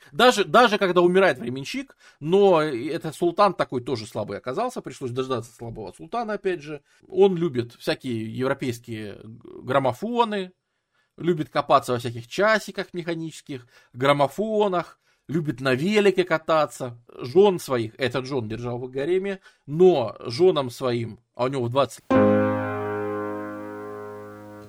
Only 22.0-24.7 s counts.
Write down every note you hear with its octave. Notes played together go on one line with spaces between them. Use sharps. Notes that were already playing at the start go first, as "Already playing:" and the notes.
G#2 C4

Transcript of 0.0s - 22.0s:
Даже, даже когда умирает временщик, но это султан такой тоже слабый оказался, пришлось дождаться слабого султана, опять же. Он любит всякие европейские граммофоны, любит копаться во всяких часиках механических, граммофонах, любит на велике кататься. Жен своих, этот жен держал в гареме, но женам своим, а у него в 20